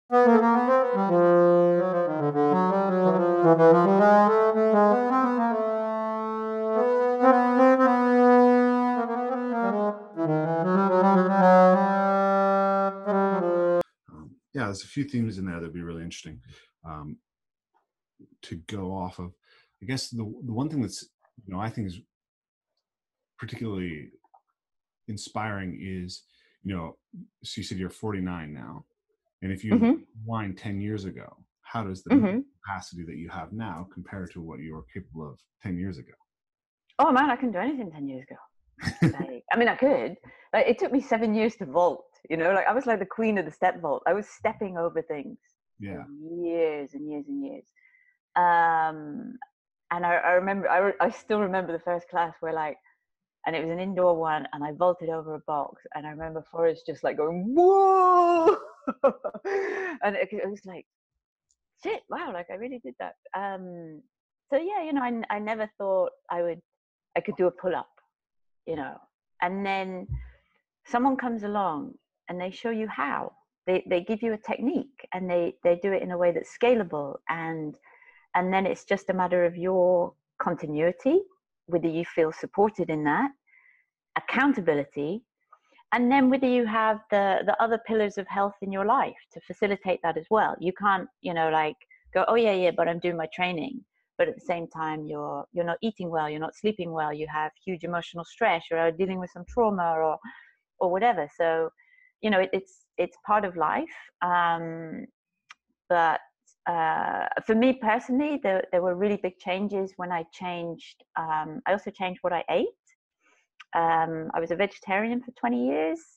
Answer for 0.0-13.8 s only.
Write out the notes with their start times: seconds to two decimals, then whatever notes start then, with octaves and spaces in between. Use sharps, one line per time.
0.12 B3
0.26 A#3
0.33 A3
0.40 A#3
0.54 B3
0.67 C4
0.81 B3
0.95 G3
1.08 F3
1.78 F#3
1.91 F3
2.05 D#3
2.19 D3
2.33 D3
2.51 F#3
2.70 G3
2.88 F#3
3.05 E3
3.16 F3
3.43 E3
3.57 E3
3.71 F3
3.84 G3
3.98 G#3
4.26 A3
4.54 A3
4.73 G#3
4.90 B3
5.10 C4
5.23 B3
5.37 A#3
5.50 A3
6.75 B3
7.23 C4
7.30 B3
7.58 C4
7.78 C4
7.85 B3
8.97 A#3
9.08 A#3
9.14 B3
9.29 C4
9.33 B3
9.51 A#3
9.62 G3
9.70 G#3
10.16 E3
10.25 D#3
10.43 E3
10.62 F#3
10.75 G3
10.88 F#3
11.01 G3
11.14 F#3
11.28 G3
11.40 F#3
11.72 G3
13.06 G#3
13.10 G3
13.32 F#3
13.38 F3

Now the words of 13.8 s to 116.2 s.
um, yeah there's a few themes in there that'd be really interesting um, to go off of. I guess the, the one thing that's you know i think is particularly inspiring is you know so you said you're 49 now and if you mm-hmm. wind 10 years ago how does the mm-hmm. capacity that you have now compare to what you were capable of 10 years ago? Oh man i can do anything 10 years ago. Like, i mean i could like it took me seven years to vault you know? Like i was like the queen of the step vault. I was stepping over things yeah. years and years and years. Um and i, I remember I, I still remember the first class where like and it was an indoor one and i vaulted over a box and i remember forrest just like going whoa! And it, it, was like shit wow like i really did that. Um so yeah you know I, I never thought i would i could do a pull-up you know? And then someone comes along and they show you how. They they give you a technique and they they do it in a way that's scalable and and then it's just a matter of your continuity whether you feel supported in that accountability and then whether you have the the other pillars of health in your life to facilitate that as well. You can't you know like go oh yeah yeah but i'm doing my training. But at the same time you're you're not eating well you're not sleeping well you have huge emotional stress you're dealing with some trauma or or whatever. So you know it, it's it's part of life um, but uh, for me personally there, there were really big changes when i changed um, i also changed what i ate um, I was a vegetarian for 20 years